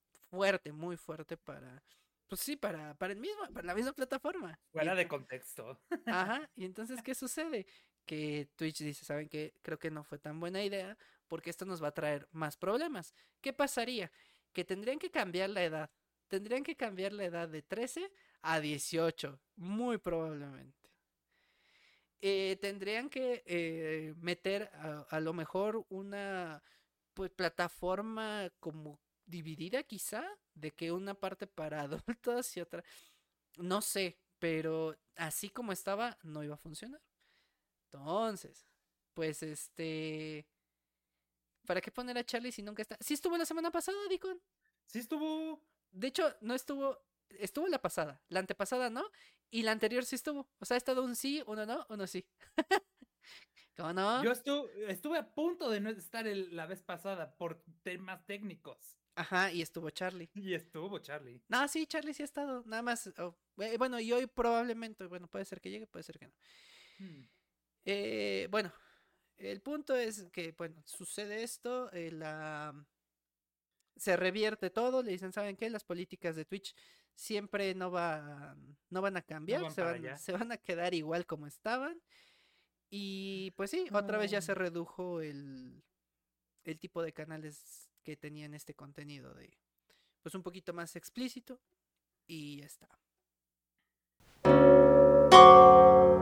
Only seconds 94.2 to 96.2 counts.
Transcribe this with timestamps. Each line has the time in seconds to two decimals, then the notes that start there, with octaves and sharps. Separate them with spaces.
94.45 D2 C#4 C#5
95.32 F#2 F#4 C5 C6 D6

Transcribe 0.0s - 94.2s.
fuerte, muy fuerte para, pues sí, para, para el mismo, para la misma plataforma. Fuera de contexto. Ajá, y entonces, ¿qué sucede? Que Twitch dice, ¿saben qué? Creo que no fue tan buena idea porque esto nos va a traer más problemas. ¿Qué pasaría? Que tendrían que cambiar la edad. Tendrían que cambiar la edad de 13 a 18, muy probablemente. Eh, tendrían que eh, meter a, a, lo mejor una pues, plataforma como dividida quizá, de que una parte para adultos y otra, no sé, pero así como estaba, no iba a funcionar. Entonces, pues este, ¿para qué poner a Charlie si nunca está? Sí estuvo la semana pasada, Dicon. Sí estuvo. De hecho, no estuvo, estuvo la pasada, la antepasada no, y la anterior sí estuvo. O sea, ha estado un sí, uno no, uno sí. ¿Cómo no? Yo estuve, estuve a punto de no estar la vez pasada por temas técnicos. Ajá, y estuvo Charlie. Y estuvo Charlie. No, sí, Charlie sí ha estado. Nada más. Oh, eh, bueno, y hoy probablemente, bueno, puede ser que llegue, puede ser que no. Hmm. Eh, bueno, el punto es que, bueno, sucede esto, eh, la... se revierte todo, le dicen, ¿saben qué? Las políticas de Twitch siempre no, van, no van a cambiar, se, van, se, van, a quedar igual como estaban. Y pues sí, otra vez ya se redujo el, el tipo de canales que tenían este contenido de pues un poquito más explícito y ya está.